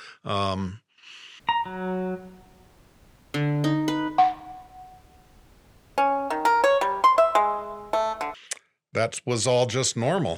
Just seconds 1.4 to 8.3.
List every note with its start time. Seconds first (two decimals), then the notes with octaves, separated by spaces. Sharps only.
1.49 A#5
1.66 F#3
3.34 D3
3.64 D#4
3.88 B4
4.18 F#5
5.98 C#4
6.30 D#3
6.45 A#4
6.64 C#5
6.81 G3
7.04 C6
7.18 E5
7.35 G#3
7.93 A3
8.21 D3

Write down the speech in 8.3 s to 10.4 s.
that was all just normal.